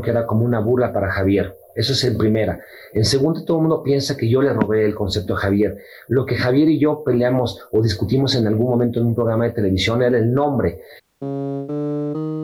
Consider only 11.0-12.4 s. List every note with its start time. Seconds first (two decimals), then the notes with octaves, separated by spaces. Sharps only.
11.22 C#3
11.68 D3
12.14 D#3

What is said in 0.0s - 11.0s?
que era como una burla para Javier. Eso es en primera. En segunda, todo el mundo piensa que yo le robé el concepto a Javier. Lo que Javier y yo peleamos o discutimos en algún momento en un programa de televisión era el nombre.